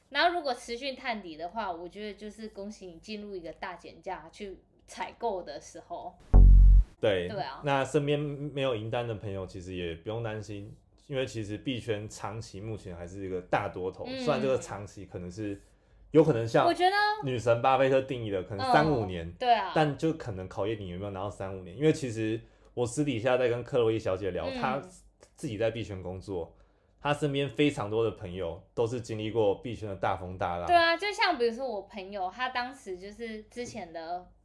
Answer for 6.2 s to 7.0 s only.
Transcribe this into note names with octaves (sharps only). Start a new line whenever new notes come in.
F#1